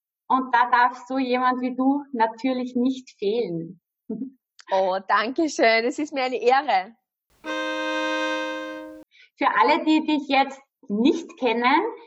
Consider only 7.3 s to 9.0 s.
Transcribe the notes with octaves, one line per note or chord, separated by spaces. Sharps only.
D#4 C5